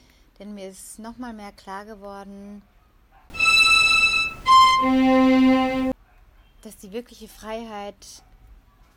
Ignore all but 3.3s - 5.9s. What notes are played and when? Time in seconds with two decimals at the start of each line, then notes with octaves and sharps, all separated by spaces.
3.41 E6
4.48 C6
4.83 C4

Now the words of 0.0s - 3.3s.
Denn mir ist nochmal mehr klar geworden,